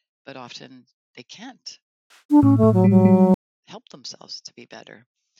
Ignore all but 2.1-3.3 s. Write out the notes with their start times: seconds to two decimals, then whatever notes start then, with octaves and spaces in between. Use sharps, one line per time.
2.31 D4
2.43 A2 C#4
2.58 A3
2.63 A2
2.74 F#3
2.84 G3
2.90 F#3
3.05 G3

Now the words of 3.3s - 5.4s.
help themselves to be better